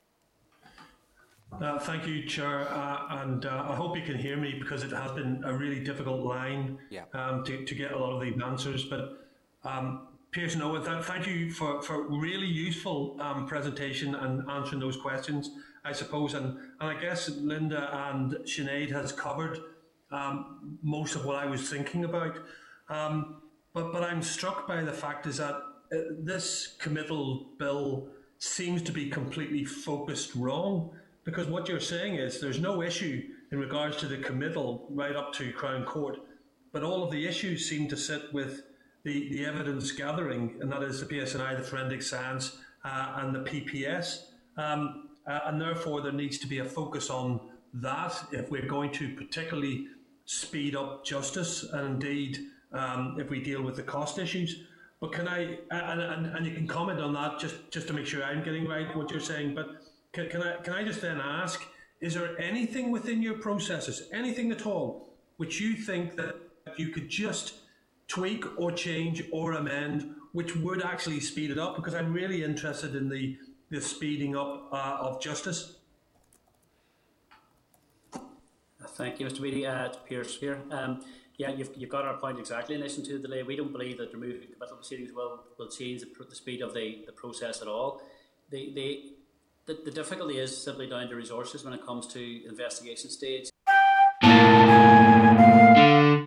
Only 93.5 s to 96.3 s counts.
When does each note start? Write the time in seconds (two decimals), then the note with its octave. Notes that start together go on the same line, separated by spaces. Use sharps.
93.67 G5
94.23 A2 A#3 A5
94.67 G#5
95.37 F5
95.77 D3